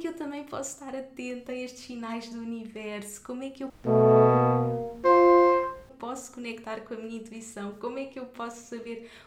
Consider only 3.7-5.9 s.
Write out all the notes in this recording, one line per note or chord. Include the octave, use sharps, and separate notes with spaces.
B2 A3
A#3
F4 C5